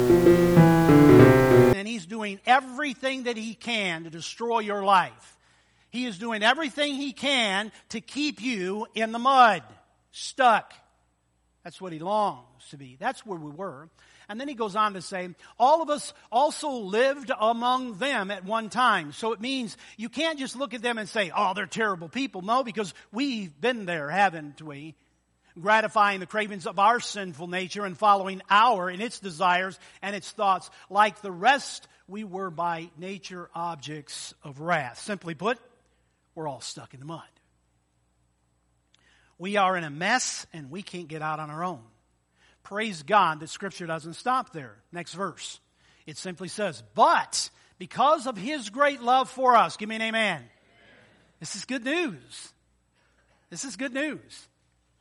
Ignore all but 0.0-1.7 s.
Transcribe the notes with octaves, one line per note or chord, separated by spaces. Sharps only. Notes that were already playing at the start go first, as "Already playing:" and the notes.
Already playing: B2
F3
F3
E3
D3
B2
C3
B2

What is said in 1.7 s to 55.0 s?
and he's doing everything that he can to destroy your life. He is doing everything he can to keep you in the mud, stuck. That's what he longs to be. That's where we were. And then he goes on to say, all of us also lived among them at one time. So it means you can't just look at them and say, oh, they're terrible people. No, because we've been there, haven't we? Gratifying the cravings of our sinful nature and following our and its desires and its thoughts. Like the rest, we were by nature objects of wrath. Simply put, we're all stuck in the mud. We are in a mess and we can't get out on our own. Praise God that Scripture doesn't stop there. Next verse. It simply says, But because of His great love for us, give me an amen. amen. This is good news. This is good news.